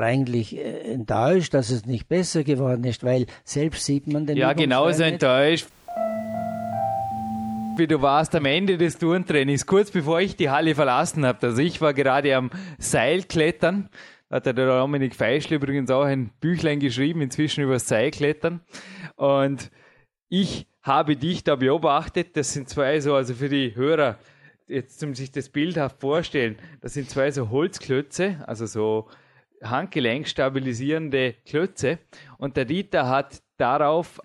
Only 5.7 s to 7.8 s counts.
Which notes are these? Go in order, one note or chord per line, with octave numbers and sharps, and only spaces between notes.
F5
A3 E5
A2
F3 F5
A2
A#2 G5
A#2
A3
A3
A3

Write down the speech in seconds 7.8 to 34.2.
wie du warst am Ende des Turntrainings, kurz bevor ich die Halle verlassen habe. Also ich war gerade am Seilklettern. Da hat der Dominik Feischl übrigens auch ein Büchlein geschrieben, inzwischen über Seilklettern. Und ich habe dich da beobachtet. Das sind zwei so, also für die Hörer, jetzt zum sich das bildhaft vorstellen, das sind zwei so Holzklötze, also so Handgelenk stabilisierende Klötze. Und der Dieter hat darauf,